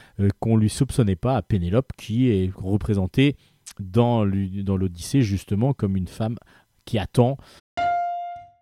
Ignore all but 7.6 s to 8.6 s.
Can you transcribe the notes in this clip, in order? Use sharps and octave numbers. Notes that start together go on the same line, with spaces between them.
F5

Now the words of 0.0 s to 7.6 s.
qu'on lui soupçonnait pas à Pénélope qui est représentée dans l'Odyssée justement comme une femme qui attend,